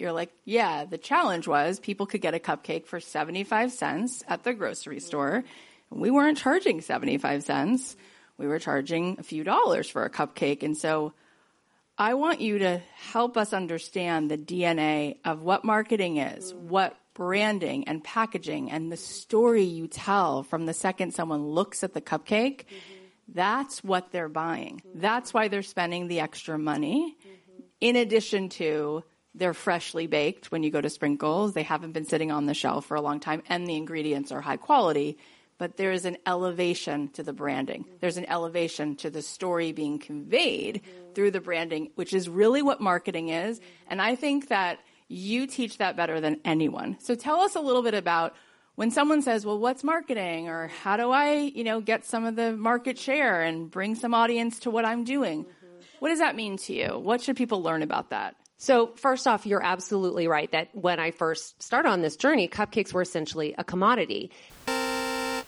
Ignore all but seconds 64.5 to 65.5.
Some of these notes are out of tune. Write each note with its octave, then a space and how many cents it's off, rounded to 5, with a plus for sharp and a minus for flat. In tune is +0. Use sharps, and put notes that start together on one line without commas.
C4 +0 A#4 -10 A5 +0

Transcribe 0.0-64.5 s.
You're like, yeah, the challenge was people could get a cupcake for 75 cents at the grocery store. We weren't charging 75 cents. We were charging a few dollars for a cupcake. And so I want you to help us understand the DNA of what marketing is, what branding and packaging and the story you tell from the second someone looks at the cupcake. Mm-hmm. That's what they're buying. Mm-hmm. That's why they're spending the extra money. Mm-hmm. In addition to they're freshly baked when you go to Sprinkles. They haven't been sitting on the shelf for a long time and the ingredients are high quality but there is an elevation to the branding. There's an elevation to the story being conveyed through the branding, which is really what marketing is. And I think that you teach that better than anyone. So tell us a little bit about when someone says, well, what's marketing? Or how do I, you know, get some of the market share and bring some audience to what I'm doing? Mm-hmm. What does that mean to you? What should people learn about that? So first off, you're absolutely right that when I first started on this journey, cupcakes were essentially a commodity.